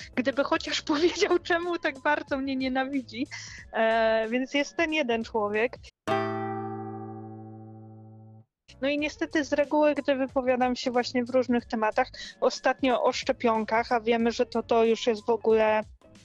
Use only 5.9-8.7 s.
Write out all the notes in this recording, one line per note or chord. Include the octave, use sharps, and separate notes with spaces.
A2 G4